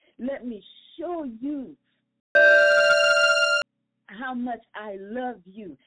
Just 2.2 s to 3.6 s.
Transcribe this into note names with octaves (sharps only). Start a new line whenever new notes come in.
D5 E5 F6 G6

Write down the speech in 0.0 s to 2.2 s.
Let me show you